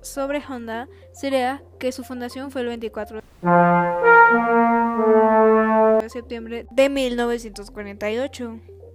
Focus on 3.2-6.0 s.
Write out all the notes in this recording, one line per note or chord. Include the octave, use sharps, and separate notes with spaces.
F3
A#4
A#3
A3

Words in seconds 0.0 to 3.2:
sobre Honda sería que su fundación fue el 24